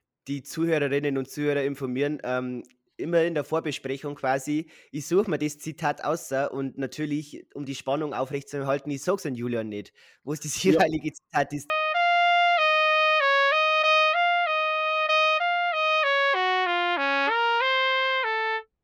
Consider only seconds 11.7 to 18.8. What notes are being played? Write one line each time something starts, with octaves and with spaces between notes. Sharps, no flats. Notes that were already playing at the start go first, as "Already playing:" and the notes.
Already playing: D#5
F5
D#5
C#5
D#5
D#5
F5
D#5
D#5
F5
D#5
C#5
F#4
F4
C#4
A#4
C5
A4